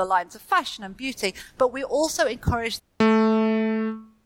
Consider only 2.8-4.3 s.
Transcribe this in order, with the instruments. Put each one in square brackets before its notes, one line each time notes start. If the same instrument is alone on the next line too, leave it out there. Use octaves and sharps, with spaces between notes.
[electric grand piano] A3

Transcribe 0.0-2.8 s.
lines of fashion and beauty, but we also encouraged